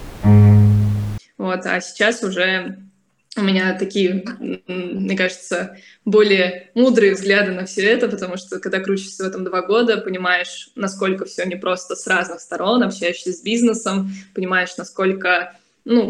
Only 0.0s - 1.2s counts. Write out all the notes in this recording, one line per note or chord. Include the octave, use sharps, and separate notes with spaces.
G#2